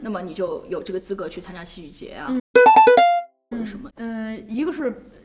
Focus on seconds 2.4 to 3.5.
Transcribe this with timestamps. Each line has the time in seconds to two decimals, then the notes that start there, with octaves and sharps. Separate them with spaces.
2.55 B4
2.66 A5
2.76 A5
2.87 B4
2.97 F5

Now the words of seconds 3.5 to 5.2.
或者什么。嗯、一个是